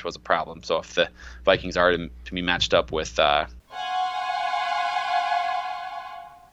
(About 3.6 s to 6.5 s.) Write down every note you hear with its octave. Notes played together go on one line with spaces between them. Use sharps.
F5 F#5 G#5 C6 C#6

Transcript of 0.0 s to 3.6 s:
was a problem. So if the Vikings are to, to be matched up with uh,